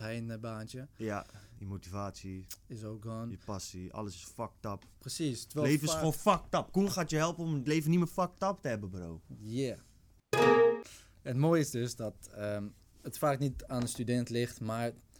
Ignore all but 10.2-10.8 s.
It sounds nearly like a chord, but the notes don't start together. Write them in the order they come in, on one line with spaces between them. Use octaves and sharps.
G#4 A#3 A#4